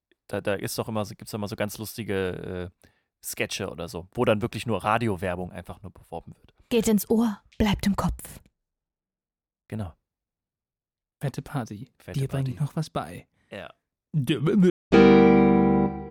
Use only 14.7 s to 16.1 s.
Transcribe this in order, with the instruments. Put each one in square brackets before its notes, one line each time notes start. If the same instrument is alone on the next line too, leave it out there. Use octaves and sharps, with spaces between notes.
[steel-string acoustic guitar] D2 G3 B3 E4 A#4 G5